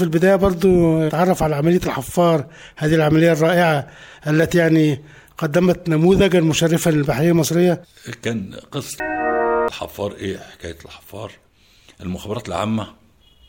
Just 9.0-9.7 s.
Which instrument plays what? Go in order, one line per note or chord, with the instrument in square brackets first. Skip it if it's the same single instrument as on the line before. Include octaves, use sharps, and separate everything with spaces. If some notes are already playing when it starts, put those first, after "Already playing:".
Already playing: [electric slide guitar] D#4 F#4
[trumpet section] A#3 F4 A#4 D#5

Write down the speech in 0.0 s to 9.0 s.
البداية برضو نتعرف على عملية الحفار هذه العملية الرائعة التي يعني قدمت نموذجا مشرفا للبحرية المصرية. كان قصة